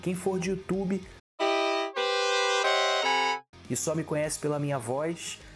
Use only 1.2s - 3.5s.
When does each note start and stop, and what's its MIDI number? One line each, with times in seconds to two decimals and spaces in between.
1.40 1.86 64
1.40 1.86 67
1.40 1.86 75
1.96 2.63 67
1.96 2.63 71
1.96 2.63 72
2.64 2.99 67
2.64 2.99 72
2.64 2.99 73
2.64 2.99 75
2.64 2.99 76
2.64 2.99 78
3.03 3.32 48
3.03 3.32 69
3.03 3.32 78
3.03 3.32 80
3.03 3.32 82
3.03 3.32 83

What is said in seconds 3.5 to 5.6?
e só me conhece pela minha voz,